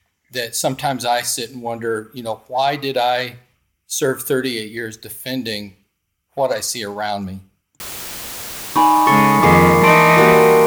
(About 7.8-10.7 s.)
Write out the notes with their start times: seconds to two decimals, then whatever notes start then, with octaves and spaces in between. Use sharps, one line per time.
8.76 D#4 D5 G#5 B5 C#6
9.07 C#3 G#3 A4 C#6 A6 C#7
9.43 F2 D#3 G#3 A#3 D6 C7
9.83 E3 D#4 D5 A5 C6 D7
10.17 G3 A#3 F#4